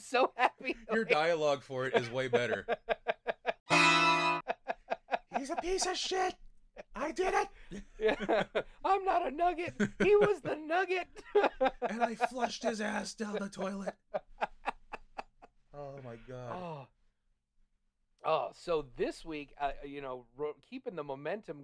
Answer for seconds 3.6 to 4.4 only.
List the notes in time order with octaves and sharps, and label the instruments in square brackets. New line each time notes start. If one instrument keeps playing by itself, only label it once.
[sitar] E3 D4 F4 [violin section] B5 D#6 E6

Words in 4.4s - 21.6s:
He's a piece of shit. I did it. yeah. I'm not a nugget. He was the nugget. and I flushed his ass down the toilet. Oh my god. oh. Oh, so this week, uh, you know, ro- keeping the momentum